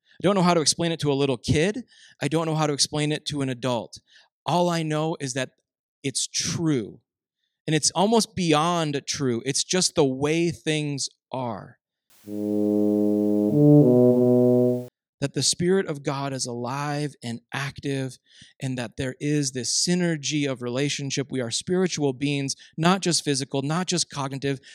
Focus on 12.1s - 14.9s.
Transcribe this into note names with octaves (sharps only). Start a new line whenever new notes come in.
G#2
D3
B2
B2